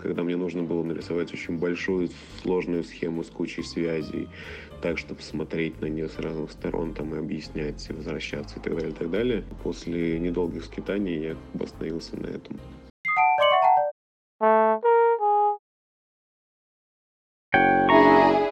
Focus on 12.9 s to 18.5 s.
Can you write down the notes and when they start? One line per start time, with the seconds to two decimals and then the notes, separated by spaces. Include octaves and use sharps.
13.05 D#6 C7
13.17 F#5 A5 D7
13.38 D5 D#5 C6 D6 C#7 F#7
13.51 E5 F#5 C#6
13.62 F#5 G5 A5 A#5
13.77 D5
14.42 A3
14.84 A#4
15.20 G#4
17.54 F#1 C#5 F#5 G5
17.89 D4 E4 G#4 A#5 C#6